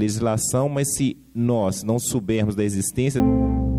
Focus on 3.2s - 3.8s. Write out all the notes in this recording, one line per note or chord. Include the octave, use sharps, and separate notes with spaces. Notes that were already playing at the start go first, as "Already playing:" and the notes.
Already playing: C2 A#2 A3 C4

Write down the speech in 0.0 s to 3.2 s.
legislação, mas se nós não soubermos da existência